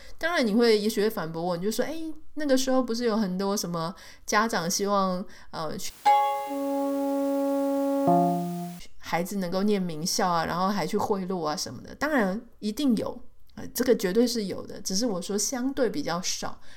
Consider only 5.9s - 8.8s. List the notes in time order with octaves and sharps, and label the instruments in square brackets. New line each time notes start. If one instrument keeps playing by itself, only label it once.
[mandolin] G#4 C#5
[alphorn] C#4
[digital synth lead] F3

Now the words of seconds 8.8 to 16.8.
孩子能够念名校啊，然后还去贿赂啊什么的。当然一定有啊，这个绝对是有的。只是我说相对比较少，